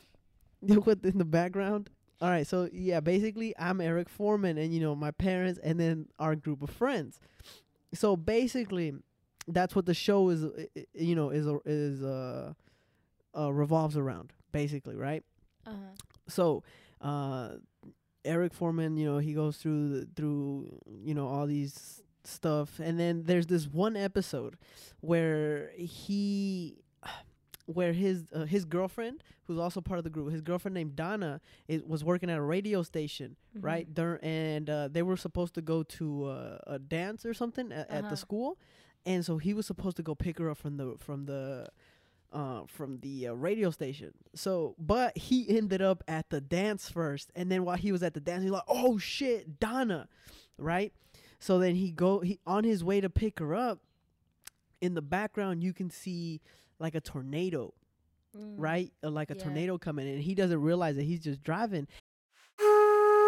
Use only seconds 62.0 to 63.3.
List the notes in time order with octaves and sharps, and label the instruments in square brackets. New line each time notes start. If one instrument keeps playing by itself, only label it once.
[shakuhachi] G#4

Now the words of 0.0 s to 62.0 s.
What in the background? All right, so yeah, basically I'm Eric Forman and you know my parents and then our group of friends. So basically that's what the show is you know is is uh, uh revolves around basically, right? Uh-huh. so uh eric forman you know he goes through the, through you know all these stuff and then there's this one episode where he where his uh, his girlfriend who's also part of the group his girlfriend named donna it was working at a radio station Mhm. right Dur- and uh, they were supposed to go to uh, a dance or something at, at Uh-huh. the school and so he was supposed to go pick her up from the from the uh, from the uh, radio station. So, but he ended up at the dance first, and then while he was at the dance, he's like, "Oh shit, Donna!" Right? So then he go he on his way to pick her up. In the background, you can see like a tornado, Mm. right? Uh, Like a Yeah. tornado coming, in, and he doesn't realize that he's just driving.